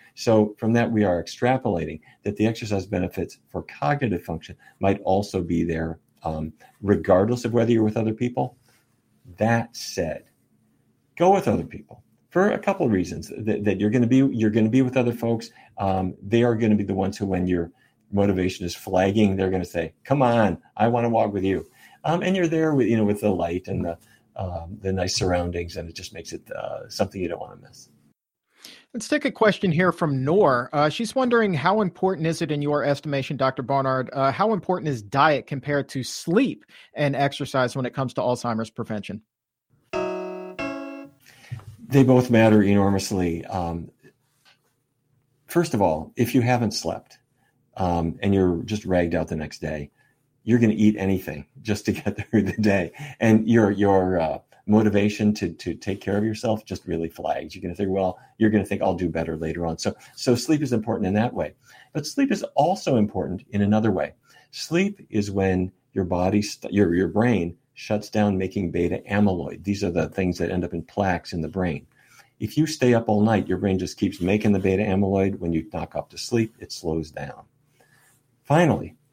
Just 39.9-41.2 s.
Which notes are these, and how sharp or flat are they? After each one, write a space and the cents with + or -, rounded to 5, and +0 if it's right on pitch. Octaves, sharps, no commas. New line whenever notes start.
F#3 +0 E4 +0 D#5 -5
C#4 +0 E4 +0 C5 +45